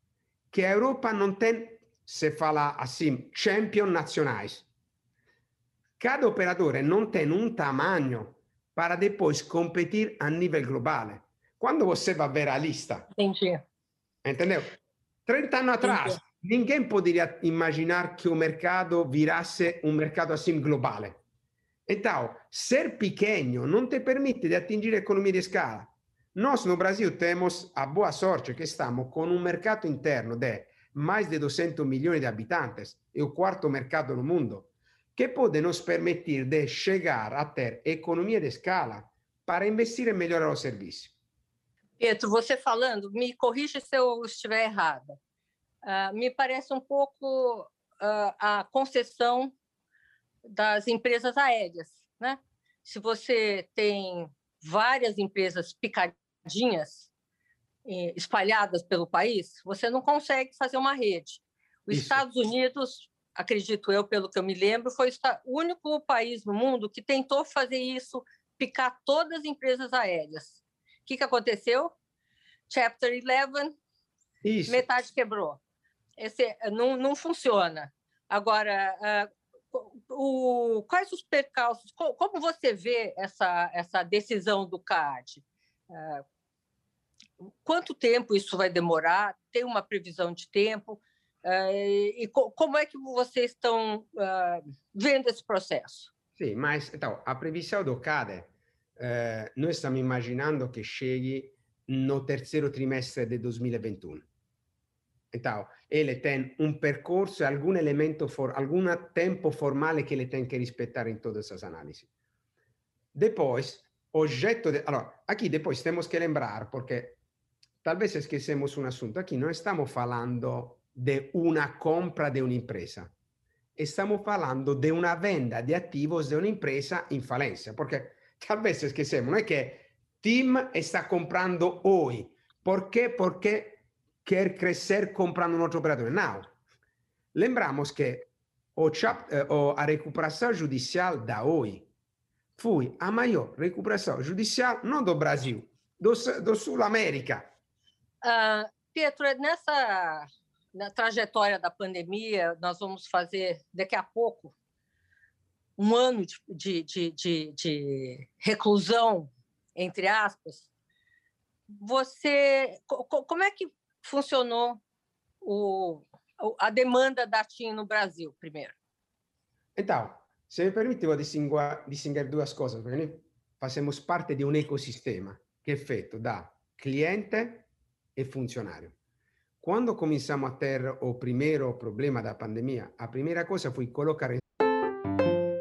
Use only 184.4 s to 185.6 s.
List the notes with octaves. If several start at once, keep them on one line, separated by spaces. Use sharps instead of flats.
C4 A4
G4
G2
C5
F3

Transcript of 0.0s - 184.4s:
Que a Europa não tem, se fala assim, champion nacionais. Cada operador não tem um tamanho para depois competir a nível global. Quando você vai ver a lista, Entendi. Entendeu? 30 anos atrás, ninguém poderia imaginar que o mercado virasse um mercado assim global. Então, ser pequeno não te permite de atingir economia de escala. Nós no Brasil temos a boa sorte que estamos com um mercado interno de mais de 200 milhões de habitantes, é o quarto mercado no mundo, que pode nos permitir de chegar a ter economia de escala para investir e melhorar o serviço. Pietro, você falando, me corrija se eu estiver errada. Uh, me parece um pouco uh, a concessão das empresas aéreas, né? Se você tem várias empresas picadinhas eh, espalhadas pelo país, você não consegue fazer uma rede. Os Isso. Estados Unidos, acredito eu, pelo que eu me lembro, foi o único país no mundo que tentou fazer isso, picar todas as empresas aéreas. O que, que aconteceu? Chapter 11, Isso. metade quebrou. Esse não, não funciona. Agora, uh, o, quais os percalços? Como você vê essa, essa decisão do CAD? Uh, quanto tempo isso vai demorar? Tem uma previsão de tempo? Uh, e co como é que vocês estão vendo esse processo? Sim, mas então, a previsão do CAD, nós estamos imaginando que chegue no terceiro trimestre de 2021. Então, ele tem um percurso e algum elemento, for, algum tempo formal que ele tem que respeitar em todas essas análises. Depois, objeto de... Allora, aqui depois temos que lembrar, porque talvez esquecemos um assunto, aqui não estamos falando de uma compra de uma empresa, estamos falando de uma venda de ativos de uma empresa em falência, porque talvez esquecemos, não é que Tim está comprando hoy. ¿Por qué? Porque quer crecer comprando un otro operador. Now, lembramos que o, chap, eh, o a recuperação judicial da hoje foi a maior recuperação judicial não do Brasil, do, do Sul América. Uh, Pietro, nessa na trajetória da pandemia, nós vamos fazer daqui a pouco um ano de, de, de, de, reclusão entre aspas, você como é que funcionou o, a demanda da TIM no Brasil, primeiro? Então, se me permite, vou distinguir duas coisas, porque nós fazemos parte de um ecossistema que é feito da cliente e funcionário. Quando começamos a ter o primeiro problema da pandemia, a primeira coisa foi colocar em